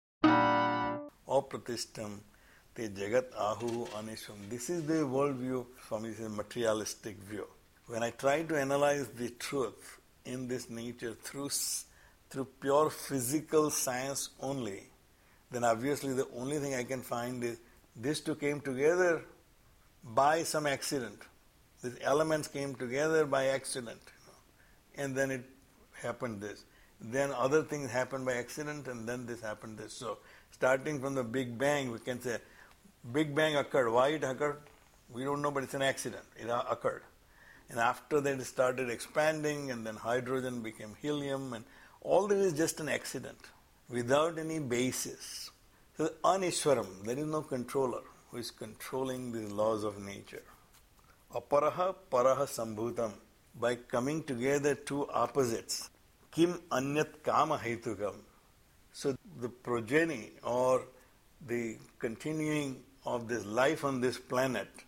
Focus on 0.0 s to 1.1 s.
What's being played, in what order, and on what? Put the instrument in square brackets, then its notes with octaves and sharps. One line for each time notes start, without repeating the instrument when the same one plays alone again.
[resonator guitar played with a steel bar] A#2 G3 [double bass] D4 [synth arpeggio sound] D#4 [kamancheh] F#5 B5